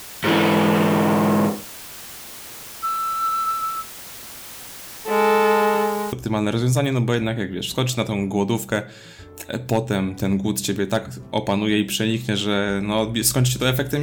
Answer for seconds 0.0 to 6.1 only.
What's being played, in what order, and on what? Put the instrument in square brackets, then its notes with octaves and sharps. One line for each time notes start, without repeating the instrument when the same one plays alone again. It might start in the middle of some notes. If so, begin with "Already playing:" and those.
[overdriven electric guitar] G#2 E3
[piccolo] E6
[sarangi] G#3 [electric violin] A4